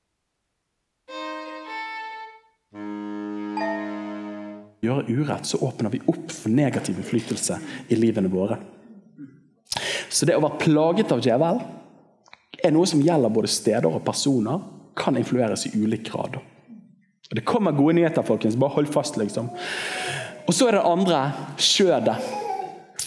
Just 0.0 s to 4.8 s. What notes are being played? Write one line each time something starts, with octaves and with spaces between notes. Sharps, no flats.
D#4 C5
A4
G#2
E5 A5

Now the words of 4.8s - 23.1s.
gjøre urett, så åpner vi opp for negativ innflytelse i livene våre. Så det å være plaget av djevel er noe som gjelder både steder og personer. Kan influeres i ulik grad. Og Det kommer gode nyheter, folkens. Bare hold fast, liksom. Og så er det andre skjødet.